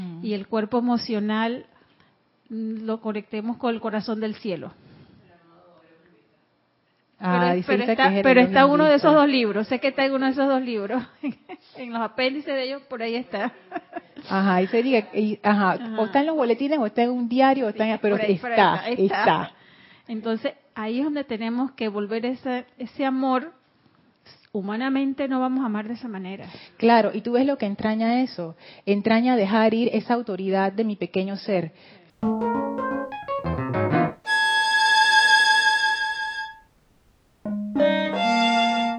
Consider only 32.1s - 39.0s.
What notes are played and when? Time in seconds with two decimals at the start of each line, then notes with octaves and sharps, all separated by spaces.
32.23 A3
32.41 A#4
32.55 C#4
32.78 C5
32.91 C#4
33.12 G#5
33.28 C#5
33.44 E2 C5
33.58 C3
33.74 G#2 F#3 D#4
33.90 D3 E3 A#3 B3 D#4 F4
34.27 A5 G#6
37.45 G#3
37.76 G3 C#4 D#4 D5
38.16 A#3 F5 A5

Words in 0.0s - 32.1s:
y el cuerpo emocional lo conectemos con el corazón del cielo. Ah, pero, está, uno de esos dos libros, sé que está en uno de esos dos libros, en los apéndices de ellos, por ahí está. Ajá, y se diga, ajá, o está en los boletines, o está en un diario, o está en, pero está, está. Entonces, ahí es donde tenemos que volver ese, ese amor. Humanamente no vamos a amar de esa manera. Claro, y tú ves lo que entraña eso. Entraña dejar ir esa autoridad de mi pequeño ser.